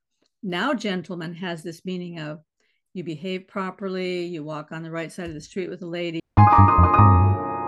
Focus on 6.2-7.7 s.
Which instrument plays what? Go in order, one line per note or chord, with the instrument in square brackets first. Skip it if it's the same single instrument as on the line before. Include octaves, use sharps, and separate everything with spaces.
[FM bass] G#2 [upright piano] G#5 C6
[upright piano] D#6
A#5 D6
[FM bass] G2
[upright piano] C6 D#6
[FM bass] F2
[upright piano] C6 D#6
D#6
[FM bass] G#2 [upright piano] A#5 D6
[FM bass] G2
F2
G2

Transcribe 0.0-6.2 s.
Now, gentleman has this meaning of you behave properly, you walk on the right side of the street with a lady,